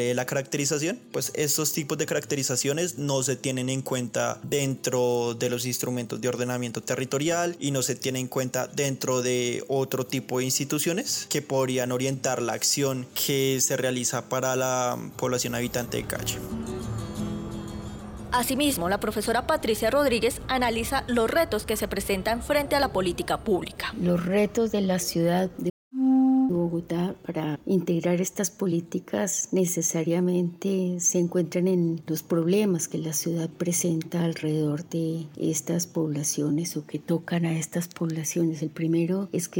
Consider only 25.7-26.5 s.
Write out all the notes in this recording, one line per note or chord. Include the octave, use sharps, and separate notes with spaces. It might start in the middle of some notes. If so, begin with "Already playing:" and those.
C4